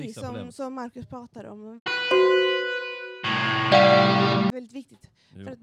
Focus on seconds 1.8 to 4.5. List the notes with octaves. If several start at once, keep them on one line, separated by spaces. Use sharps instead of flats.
B4
F#4 C5
C2 A2
G3 D5 F5 F#5